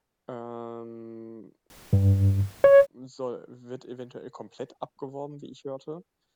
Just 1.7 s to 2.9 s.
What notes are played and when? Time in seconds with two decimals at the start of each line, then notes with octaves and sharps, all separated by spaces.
1.93 G2
2.64 C#5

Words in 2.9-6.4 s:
soll, wird eventuell komplett abgeworben, wie ich hörte.